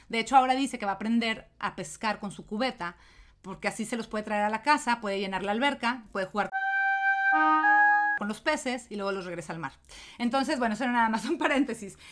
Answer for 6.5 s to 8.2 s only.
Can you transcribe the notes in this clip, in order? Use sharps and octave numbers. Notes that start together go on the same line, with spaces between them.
G5
D#4
G#5